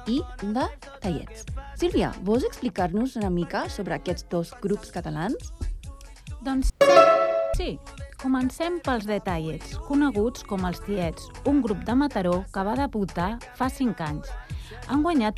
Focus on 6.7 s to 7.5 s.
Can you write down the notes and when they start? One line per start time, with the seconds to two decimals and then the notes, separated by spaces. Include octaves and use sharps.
6.81 C#5
6.89 F4
6.96 E5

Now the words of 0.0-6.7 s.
i de Tallets. Sílvia, vols explicar-nos una mica sobre aquests dos grups catalans? Doncs